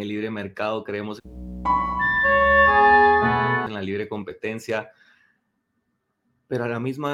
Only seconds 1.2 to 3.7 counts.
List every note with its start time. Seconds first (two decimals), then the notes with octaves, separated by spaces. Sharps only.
1.25 B1
1.65 B5 C#6
2.00 E1 A6
2.24 C#2 C#5
2.67 E2 G#4
3.22 B2 A3 B3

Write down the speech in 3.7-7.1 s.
en la libre competencia, pero a la misma